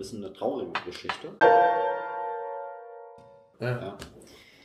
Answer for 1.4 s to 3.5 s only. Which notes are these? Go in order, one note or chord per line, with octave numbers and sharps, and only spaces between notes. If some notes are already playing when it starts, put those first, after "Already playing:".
A#4 B4 C#5 F5 A5 G6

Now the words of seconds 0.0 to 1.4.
bisschen eine traurige Geschichte.